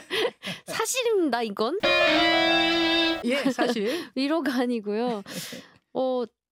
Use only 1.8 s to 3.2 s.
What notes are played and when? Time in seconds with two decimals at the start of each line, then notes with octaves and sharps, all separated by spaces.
1.84 F4 C#5 D#5
2.00 D5 E5
2.07 D#4
2.16 E4 D#5 F5
2.32 E5 F#5
2.49 F5 G5